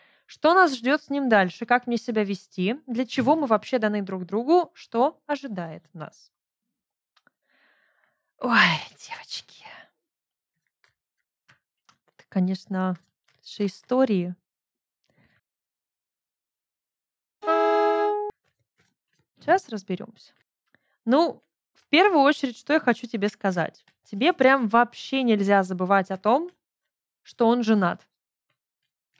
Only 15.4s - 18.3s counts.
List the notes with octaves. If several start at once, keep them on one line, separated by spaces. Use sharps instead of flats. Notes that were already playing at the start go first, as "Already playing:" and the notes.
E4 G#4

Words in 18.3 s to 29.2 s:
Сейчас разберемся. Ну, в первую очередь, что я хочу тебе сказать. Тебе прям вообще нельзя забывать о том, что он женат.